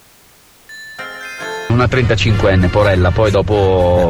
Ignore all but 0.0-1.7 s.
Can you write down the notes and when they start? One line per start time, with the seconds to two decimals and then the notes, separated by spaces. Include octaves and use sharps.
0.69 A6
0.99 G#3 C4 C5 F6
1.21 G6 C7 D#7
1.38 C3 F3 A3 F6 G#6 A6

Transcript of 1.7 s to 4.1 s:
una 35enne, porella, poi dopo,